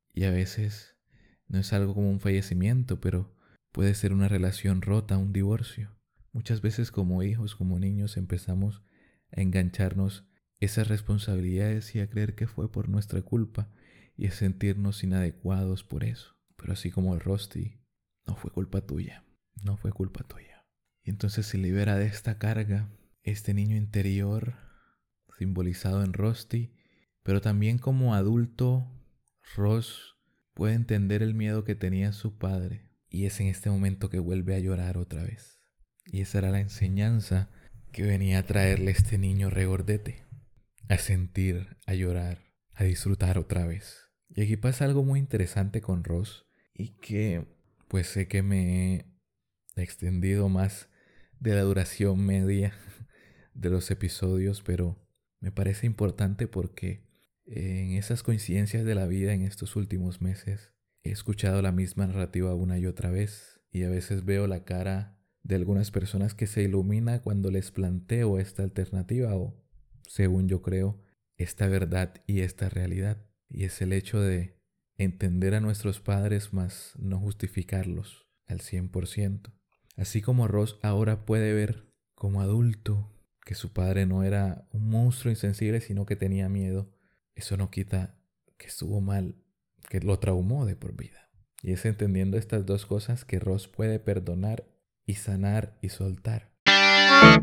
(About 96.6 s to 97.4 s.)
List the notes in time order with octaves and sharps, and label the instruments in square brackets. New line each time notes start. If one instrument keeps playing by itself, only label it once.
[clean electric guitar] G3 [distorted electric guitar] D4
[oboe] C#4
[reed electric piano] D2 E3 A3 [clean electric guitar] A4 C#5 D#5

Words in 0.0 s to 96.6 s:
Y a veces no es algo como un fallecimiento, pero puede ser una relación rota, un divorcio. Muchas veces como hijos, como niños, empezamos a engancharnos esas responsabilidades y a creer que fue por nuestra culpa y a sentirnos inadecuados por eso. Pero así como el Rusty, no fue culpa tuya, no fue culpa tuya. Y entonces se libera de esta carga este niño interior simbolizado en Rusty, pero también como adulto, Ross puede entender el miedo que tenía su padre y es en este momento que vuelve a llorar otra vez. Y esa era la enseñanza que venía a traerle este niño regordete, a sentir, a llorar, a disfrutar otra vez. Y aquí pasa algo muy interesante con Ross y que pues sé que me he extendido más de la duración media de los episodios, pero me parece importante porque en esas coincidencias de la vida en estos últimos meses he escuchado la misma narrativa una y otra vez y a veces veo la cara de algunas personas que se ilumina cuando les planteo esta alternativa o, según yo creo, esta verdad y esta realidad. Y es el hecho de entender a nuestros padres más no justificarlos al 100%. Así como Ross ahora puede ver como adulto que su padre no era un monstruo insensible, sino que tenía miedo, eso no quita que estuvo mal, que lo traumó de por vida. Y es entendiendo estas dos cosas que Ross puede perdonar y sanar y soltar.